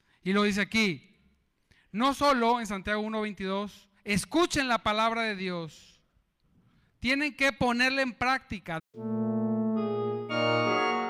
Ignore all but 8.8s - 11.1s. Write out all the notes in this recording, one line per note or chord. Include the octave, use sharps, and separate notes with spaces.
A#2 A3
A#2 G#4
A#2 D#4 C#6 F6
F#3 A#3 G#4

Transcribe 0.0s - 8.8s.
Y lo dice aquí. No solo en Santiago 1.22, escuchen la palabra de Dios tienen que ponerla en práctica.